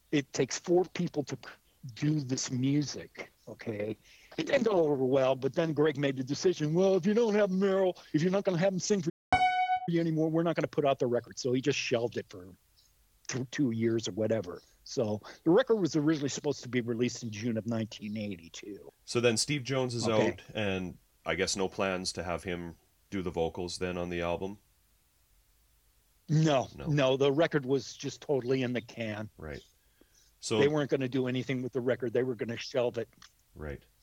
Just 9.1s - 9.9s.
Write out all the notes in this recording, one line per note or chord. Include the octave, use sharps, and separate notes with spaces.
F#5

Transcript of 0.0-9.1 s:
It takes four people to do this music, okay? It didn't go over well, but then Greg made the decision. Well, if you don't have Merrill, if you're not going to have him sing for